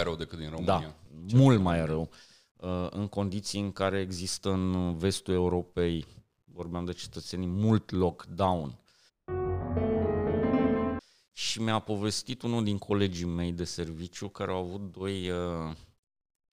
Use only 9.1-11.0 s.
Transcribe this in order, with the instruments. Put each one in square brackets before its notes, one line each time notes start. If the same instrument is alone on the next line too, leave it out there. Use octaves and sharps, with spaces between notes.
[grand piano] F#1 F#4
F#1
E2
F#1 A3
D#3
G#3
F#1
E1 A3
E1 C4
C4
E1 A3
C4